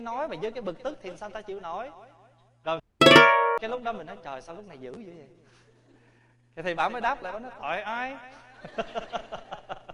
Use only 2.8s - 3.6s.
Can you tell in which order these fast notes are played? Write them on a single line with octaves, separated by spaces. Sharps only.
E5 C#5 D5 A#4